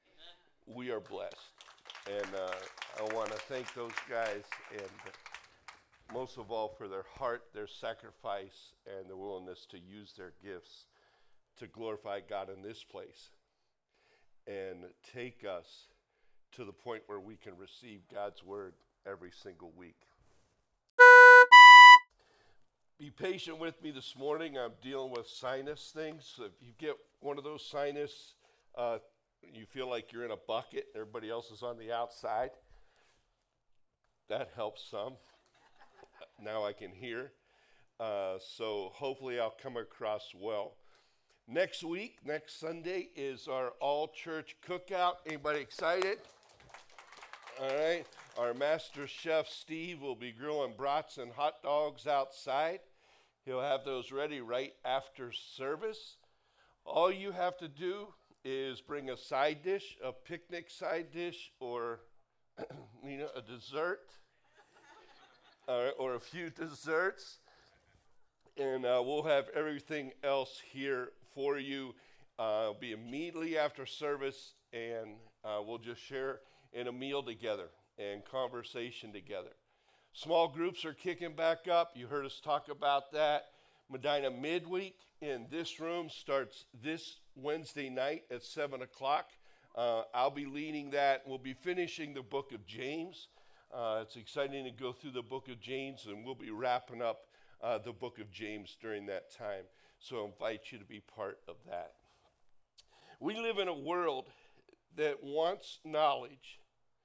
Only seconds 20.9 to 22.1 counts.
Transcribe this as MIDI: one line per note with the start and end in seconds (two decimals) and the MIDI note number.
20.99 21.42 71
21.52 21.94 83